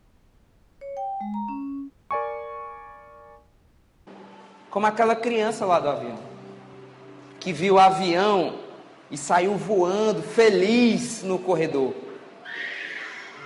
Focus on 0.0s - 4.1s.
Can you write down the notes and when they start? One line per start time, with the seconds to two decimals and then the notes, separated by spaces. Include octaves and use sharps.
0.81 C#5
0.97 G5
1.21 G#3
1.34 A#5
1.49 C#4
2.11 A#4 D5 G#5 C#6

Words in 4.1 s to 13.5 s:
como aquela criança lá do avião, que viu o avião e saiu voando feliz no corredor.